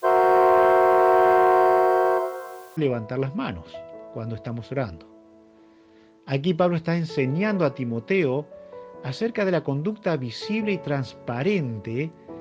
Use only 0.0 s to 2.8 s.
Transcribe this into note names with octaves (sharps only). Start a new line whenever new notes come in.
F#4 A#4 C5 E5 C6 G6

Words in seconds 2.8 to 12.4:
levantar las manos cuando estamos orando. Aquí Pablo está enseñando a Timoteo acerca de la conducta visible y transparente